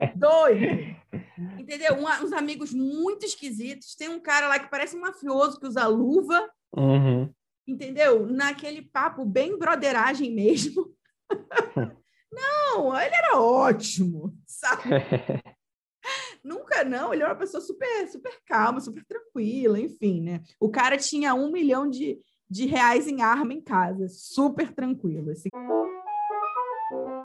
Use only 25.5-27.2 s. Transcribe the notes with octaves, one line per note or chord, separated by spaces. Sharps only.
B3
A2
F#4
G#5
G#4
D#6
B4
A5
C2
C4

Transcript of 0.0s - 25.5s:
doido. Entendeu? Um, uns amigos muito esquisitos. Tem um cara lá que parece um mafioso que usa luva. Uhum. Entendeu? Naquele papo bem broderagem mesmo. não, ele era ótimo, sabe? Nunca não, ele era uma pessoa super, super calma, super tranquila, enfim, né? O cara tinha um milhão de, de reais em arma em casa, super tranquilo esse